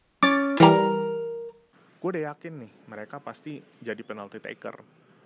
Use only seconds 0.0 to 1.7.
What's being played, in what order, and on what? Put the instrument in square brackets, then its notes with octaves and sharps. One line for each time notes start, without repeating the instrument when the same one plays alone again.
[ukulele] C#4 [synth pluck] D6 A6
[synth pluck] E3 G3 [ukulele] A#4 A#5